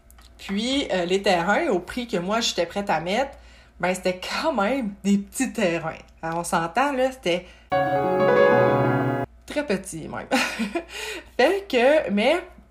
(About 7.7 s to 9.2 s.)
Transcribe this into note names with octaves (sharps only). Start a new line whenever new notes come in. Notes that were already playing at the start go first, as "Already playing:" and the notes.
C#3 C#5 F#5
C#3
G#4
F#3
G#3 C#5
B4
G#3 G#4 C#5
B2
C#3
C#3
C#3